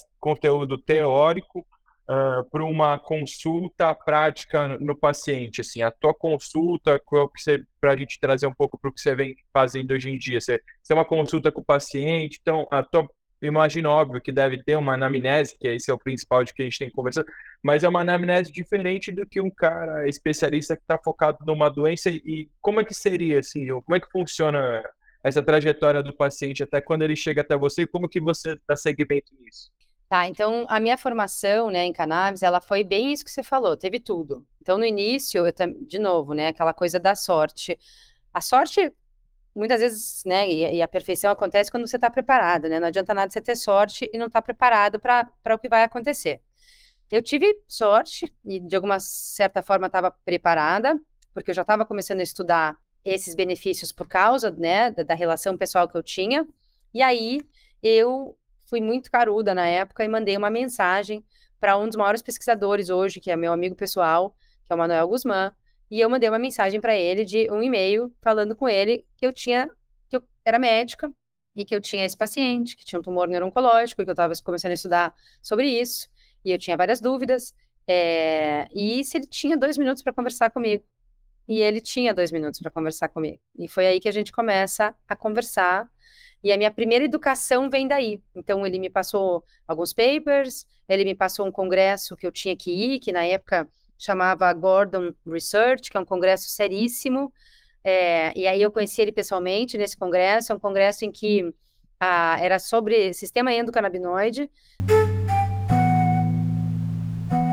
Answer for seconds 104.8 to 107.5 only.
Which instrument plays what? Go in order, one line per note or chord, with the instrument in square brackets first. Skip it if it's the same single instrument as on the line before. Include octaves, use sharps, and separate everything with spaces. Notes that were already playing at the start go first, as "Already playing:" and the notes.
Already playing: [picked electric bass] G2 F#3 C4
[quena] A4
G5
[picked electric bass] A2 E3 B3 [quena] F#5
[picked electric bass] E3 B3 [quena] F#5